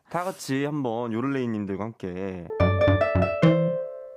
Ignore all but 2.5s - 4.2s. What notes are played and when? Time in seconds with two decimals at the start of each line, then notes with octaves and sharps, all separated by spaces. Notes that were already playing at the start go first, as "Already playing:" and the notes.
Already playing: A4
2.60 F#2 D5
2.67 G2
2.76 F#2
2.81 D5
2.87 G2
3.01 E5
3.15 F#2
3.22 E5
3.42 E3 C5